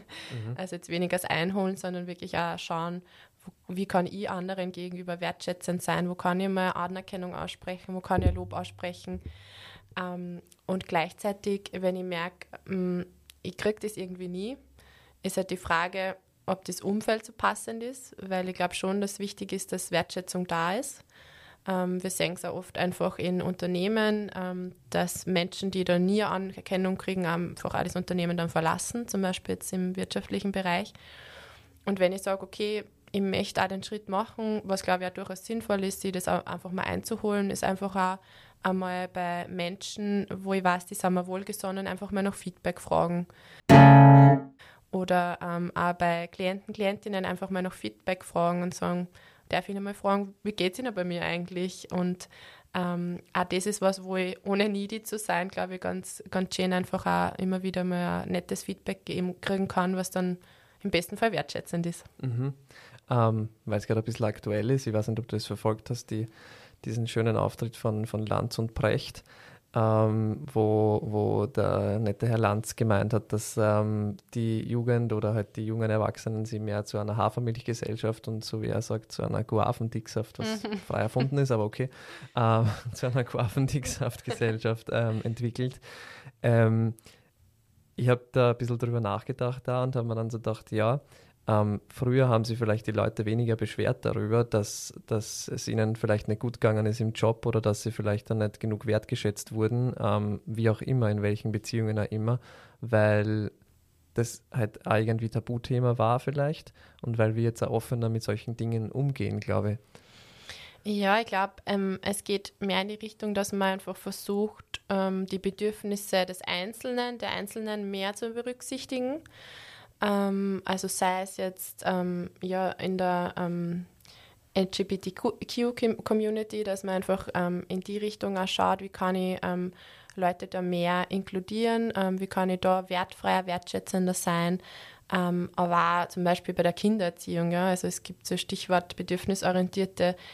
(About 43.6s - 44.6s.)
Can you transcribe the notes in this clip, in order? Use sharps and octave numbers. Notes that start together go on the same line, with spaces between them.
C#3 A3 D4